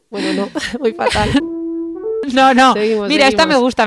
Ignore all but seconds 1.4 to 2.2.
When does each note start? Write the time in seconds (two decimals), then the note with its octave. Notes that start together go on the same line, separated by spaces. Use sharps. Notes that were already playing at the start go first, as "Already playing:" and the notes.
Already playing: E4
1.95 F#4
2.03 A4